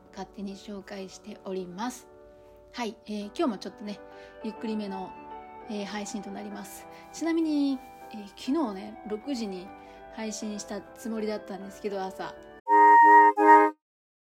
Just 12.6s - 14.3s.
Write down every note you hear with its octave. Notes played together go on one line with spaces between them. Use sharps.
D#4 G#4 C5 A#5
D#4 G#4 C5
D#4 G#4 C5 G#5
A#5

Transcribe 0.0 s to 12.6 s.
勝手に紹介しております。はい、えー、今日もちょっとねゆっくりめの、えー、配信となります。ちなみに、えー、昨日ね6時に 配信したつもりだったんですけど朝。